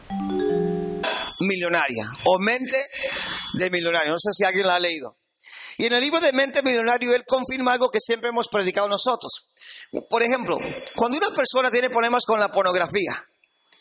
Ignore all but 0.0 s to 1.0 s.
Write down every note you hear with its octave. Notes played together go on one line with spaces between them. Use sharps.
G3
D4
F#4
G#4
F3